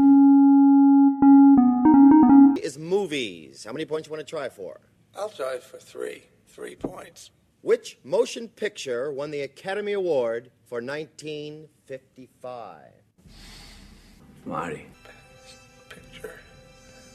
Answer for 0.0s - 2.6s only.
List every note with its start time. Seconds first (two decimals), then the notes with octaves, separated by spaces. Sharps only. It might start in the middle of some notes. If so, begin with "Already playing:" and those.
Already playing: C#4
1.22 C#4
1.57 B3
1.85 D#4
1.94 C#4
2.11 D#4
2.23 B3
2.29 C#4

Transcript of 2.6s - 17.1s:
is movies. How many points you want to try for? I'll try for three. Three points. Which motion picture won the Academy Award for 1955? Marty. Picture.